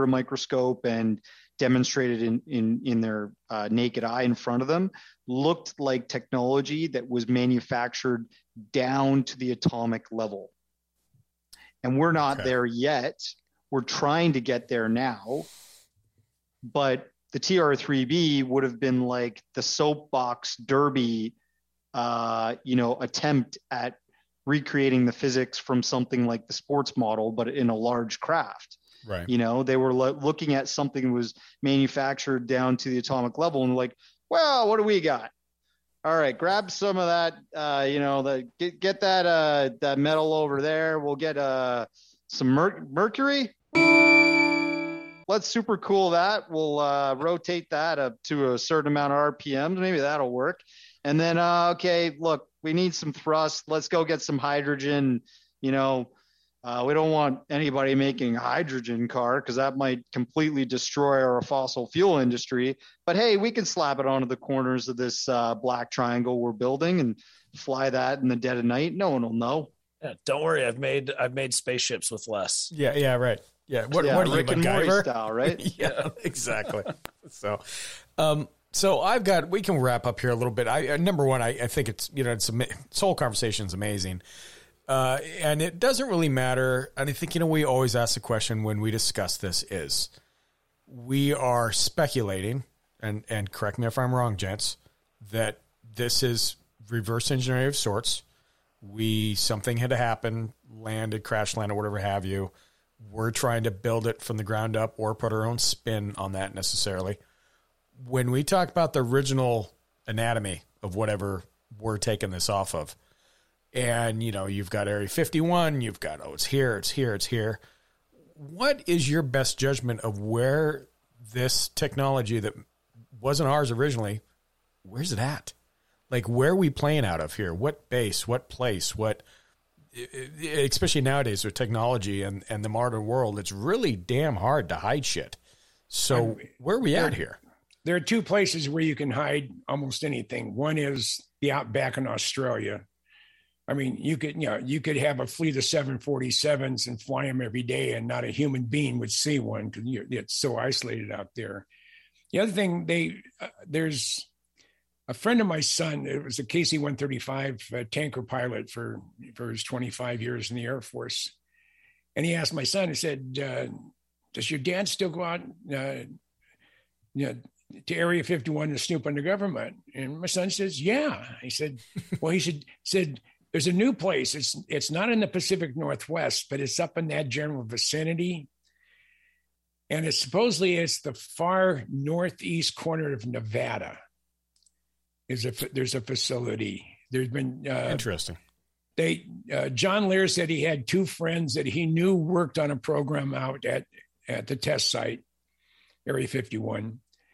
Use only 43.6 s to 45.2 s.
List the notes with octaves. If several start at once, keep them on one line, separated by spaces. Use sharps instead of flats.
E3 D4 E4 D7